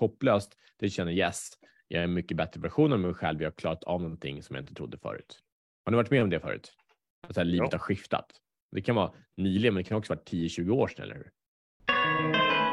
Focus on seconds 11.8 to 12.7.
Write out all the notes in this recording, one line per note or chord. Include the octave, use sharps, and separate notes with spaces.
B3 C#5
D#3
D#3
A3 C5
C#4 B4